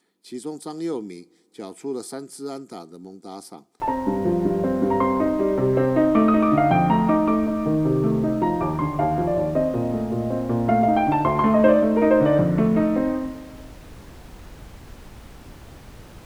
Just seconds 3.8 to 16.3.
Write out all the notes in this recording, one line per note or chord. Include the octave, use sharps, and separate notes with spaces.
A5
C4 A#5
G2
F3
G2
C4
G2
A#5
C4 C6
D#4
G3
C3
C4
D#4
A3 D6
D#6
D#4
D6
D3
F5
F2 G5
A3 A#5
D#4 D6
A3 D6
D#4
D#3
C3
A3
D#4
F3 A#5
D#2 D6
D3 C6
D#2 F5
F3
D5
D#2
C4 D#5
A#2
A3
A#2
C4
A#2
A3 F5
D#4 F5
G5
D3
A5
D2 C6
A3 C6
D#5
D#4 C5 D5
A3
A#4
D#4
C5
D3
D5
F2
A3
D#4
C4